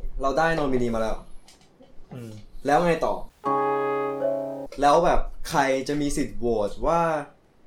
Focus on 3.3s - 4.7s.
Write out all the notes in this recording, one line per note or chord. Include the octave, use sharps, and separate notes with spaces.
C#3 D#4 G4 G#4 C#6
C5 C#5 E5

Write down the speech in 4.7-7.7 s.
แล้วแบบใครจะมีสิทธิ์โหวตว่า